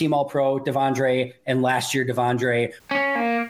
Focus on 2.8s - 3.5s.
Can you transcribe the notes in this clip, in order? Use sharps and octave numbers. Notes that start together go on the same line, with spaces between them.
C#4
A#3